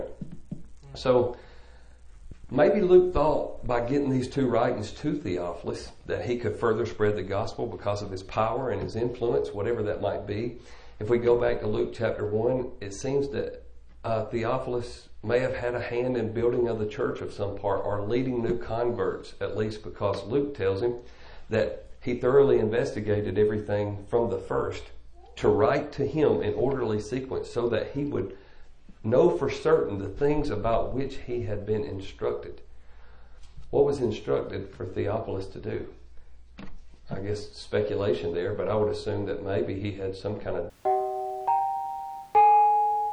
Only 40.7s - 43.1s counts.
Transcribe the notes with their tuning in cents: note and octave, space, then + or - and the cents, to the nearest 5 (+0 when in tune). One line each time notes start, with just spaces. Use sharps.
G4 -35 D#5 +0 F#5 +30
G5 +0 A#5 +0
A4 -10 G#5 +0